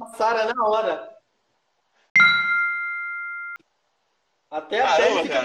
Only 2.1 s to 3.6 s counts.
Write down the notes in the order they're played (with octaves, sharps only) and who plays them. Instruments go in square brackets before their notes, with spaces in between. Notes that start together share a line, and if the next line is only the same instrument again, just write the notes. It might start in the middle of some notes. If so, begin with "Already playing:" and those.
[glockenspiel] F6 C7